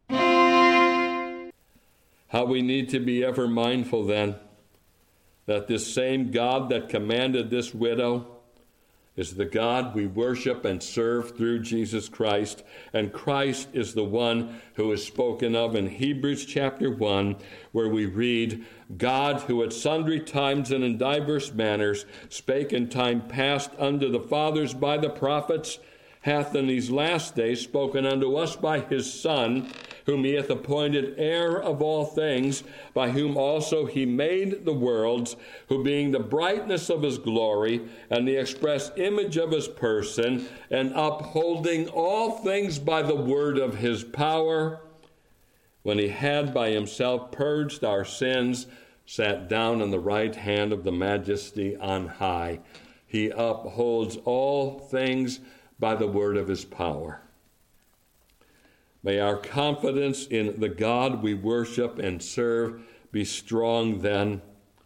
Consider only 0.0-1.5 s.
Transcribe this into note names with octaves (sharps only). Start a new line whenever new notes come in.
C4 F4